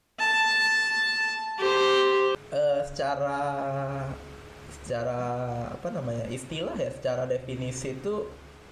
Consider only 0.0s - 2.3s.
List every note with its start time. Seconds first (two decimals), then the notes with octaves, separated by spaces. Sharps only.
0.19 A5
1.58 G4 C5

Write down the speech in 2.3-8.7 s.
eh, secara secara apa namanya istilah ya, secara definisi itu